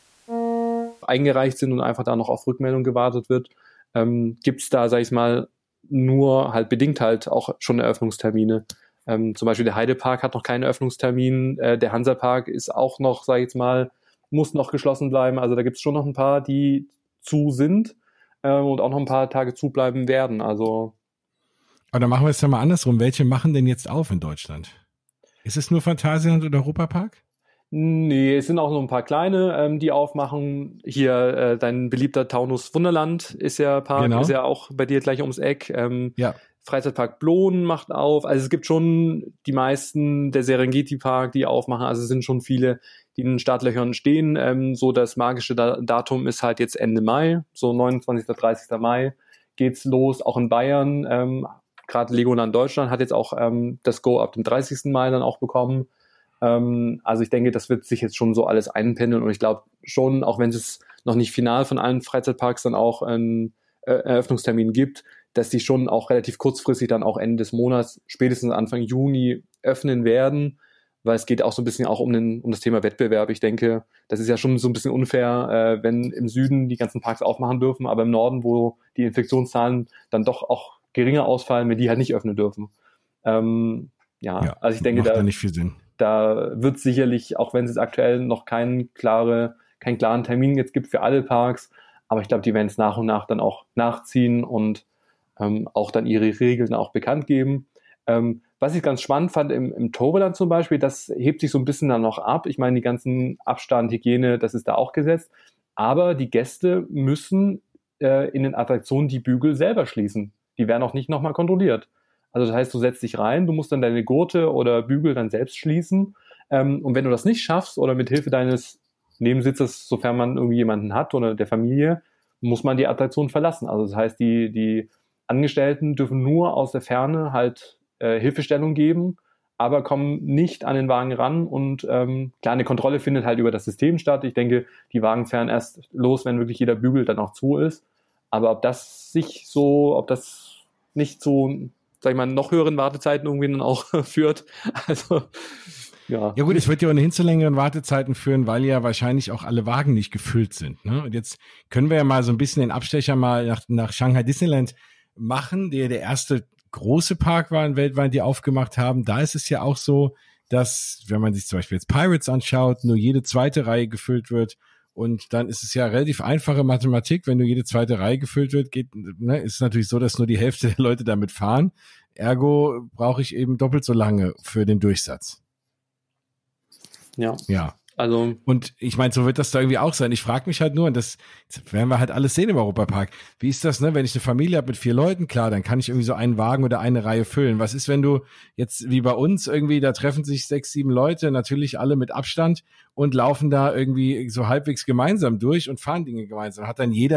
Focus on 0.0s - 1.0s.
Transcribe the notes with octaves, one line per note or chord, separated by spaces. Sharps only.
A#3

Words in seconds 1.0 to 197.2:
eingereicht sind und einfach da noch auf Rückmeldung gewartet wird, ähm, gibt da, sag ich mal, nur halt bedingt halt auch schon Eröffnungstermine. Ähm, zum Beispiel der Heidepark hat noch keinen Eröffnungstermin, äh, der Hansapark ist auch noch, sag ich jetzt mal, muss noch geschlossen bleiben. Also da gibt es schon noch ein paar, die zu sind äh, und auch noch ein paar Tage zubleiben werden. Also. Aber dann machen wir es ja mal andersrum. Welche machen denn jetzt auf in Deutschland? Ist es nur Phantasialand oder Europapark? Nee, es sind auch noch ein paar kleine, ähm, die aufmachen. Hier äh, dein beliebter Taunus Wunderland ist ja Park, genau. ist ja auch bei dir gleich ums Eck. Ähm, ja. Freizeitpark Blohen macht auf. Also es gibt schon die meisten, der Serengeti Park, die aufmachen. Also es sind schon viele, die in den Startlöchern stehen. Ähm, so das magische Datum ist halt jetzt Ende Mai, so 29. 30. Mai geht's los, auch in Bayern. Ähm, Gerade Legoland Deutschland hat jetzt auch ähm, das Go ab dem 30. Mai dann auch bekommen. Ähm, also ich denke, das wird sich jetzt schon so alles einpendeln und ich glaube schon, auch wenn es noch nicht final von allen Freizeitparks dann auch einen äh, Eröffnungstermin gibt, dass die schon auch relativ kurzfristig dann auch Ende des Monats, spätestens Anfang Juni öffnen werden, weil es geht auch so ein bisschen auch um, den, um das Thema Wettbewerb. Ich denke, das ist ja schon so ein bisschen unfair, äh, wenn im Süden die ganzen Parks aufmachen dürfen, aber im Norden, wo die Infektionszahlen dann doch auch geringer ausfallen, wenn die halt nicht öffnen dürfen. Ähm, ja, ja, also ich denke, da, nicht viel Sinn. da wird sicherlich, auch wenn es aktuell noch keinen klare, keinen klaren Termin jetzt gibt für alle Parks, aber ich glaube, die werden es nach und nach dann auch nachziehen und ähm, auch dann ihre Regeln auch bekannt geben. Ähm, was ich ganz spannend fand im, im Toverland zum Beispiel, das hebt sich so ein bisschen dann noch ab. Ich meine, die ganzen Abstand, Hygiene, das ist da auch gesetzt. Aber die Gäste müssen äh, in den Attraktionen die Bügel selber schließen. Die werden auch nicht nochmal kontrolliert. Also das heißt, du setzt dich rein, du musst dann deine Gurte oder Bügel dann selbst schließen. Ähm, und wenn du das nicht schaffst oder mit Hilfe deines Nebensitzes, sofern man irgendwie jemanden hat oder der Familie, muss man die Attraktion verlassen. Also das heißt, die, die Angestellten dürfen nur aus der Ferne halt äh, Hilfestellung geben, aber kommen nicht an den Wagen ran und ähm, klar, eine Kontrolle findet halt über das System statt. Ich denke, die Wagen fahren erst los, wenn wirklich jeder Bügel dann auch zu ist. Aber ob das sich so, ob das nicht zu, sag ich mal, noch höheren Wartezeiten irgendwie dann auch führt, also ja. ja gut, es wird ja ohnehin zu längeren Wartezeiten führen, weil ja wahrscheinlich auch alle Wagen nicht gefüllt sind. Ne? Und jetzt können wir ja mal so ein bisschen den Abstecher mal nach, nach Shanghai Disneyland machen, der der erste große Park war in weltweit, die aufgemacht haben. Da ist es ja auch so, dass, wenn man sich zum Beispiel jetzt Pirates anschaut, nur jede zweite Reihe gefüllt wird. Und dann ist es ja relativ einfache Mathematik, wenn nur jede zweite Reihe gefüllt wird, geht, ne, ist es natürlich so, dass nur die Hälfte der Leute damit fahren. Ergo brauche ich eben doppelt so lange für den Durchsatz. Ja. Ja. Also und ich meine, so wird das da irgendwie auch sein. Ich frage mich halt nur, und das werden wir halt alles sehen im Europapark. Wie ist das, ne? Wenn ich eine Familie habe mit vier Leuten, klar, dann kann ich irgendwie so einen Wagen oder eine Reihe füllen. Was ist, wenn du jetzt wie bei uns irgendwie, da treffen sich sechs, sieben Leute, natürlich alle mit Abstand und laufen da irgendwie so halbwegs gemeinsam durch und fahren Dinge gemeinsam. Hat dann jeder